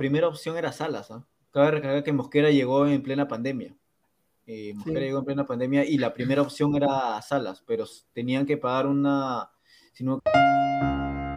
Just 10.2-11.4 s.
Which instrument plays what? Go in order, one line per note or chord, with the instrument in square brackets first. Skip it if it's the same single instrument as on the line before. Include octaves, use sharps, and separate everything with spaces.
[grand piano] D#5
C#3 F5
C#2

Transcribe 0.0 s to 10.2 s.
primera opción era Salas. ¿ah? Cabe recalcar que Mosquera llegó en plena pandemia. Eh, Mosquera Sí. llegó en plena pandemia y la primera opción era Salas, pero tenían que pagar una, si no